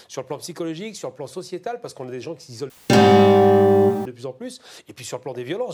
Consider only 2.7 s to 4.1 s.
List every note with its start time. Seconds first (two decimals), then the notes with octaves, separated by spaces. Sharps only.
2.90 G#2 G3